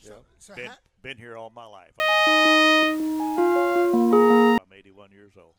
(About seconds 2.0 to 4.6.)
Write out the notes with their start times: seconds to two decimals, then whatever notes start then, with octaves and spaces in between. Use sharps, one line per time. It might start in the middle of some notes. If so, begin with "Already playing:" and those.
Already playing: D#5
2.08 G#5
2.27 D#4
2.45 D#4
2.64 D#4
2.83 D#4
3.00 D#4
3.20 G#5
3.38 F4 F5
3.56 C#5
3.76 F4
3.93 A#3
4.12 G#4 A#5
4.30 A#3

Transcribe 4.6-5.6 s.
I'm 81 years old.